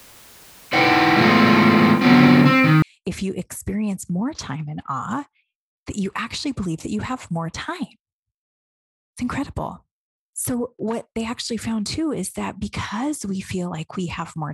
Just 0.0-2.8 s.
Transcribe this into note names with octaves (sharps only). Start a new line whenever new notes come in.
D#4 E4 B4 F#5 G5
A2 E3 G#3 A3 B3 F4
D3 F3 F#3 B3 C4
C4
D#3